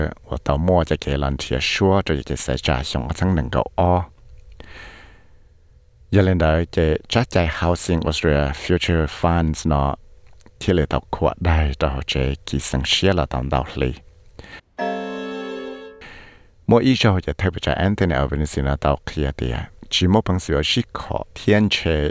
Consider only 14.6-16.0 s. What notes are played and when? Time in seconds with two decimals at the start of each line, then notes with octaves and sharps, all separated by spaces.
14.79 G3 C4 A4 C#5 D#5 F5 A#5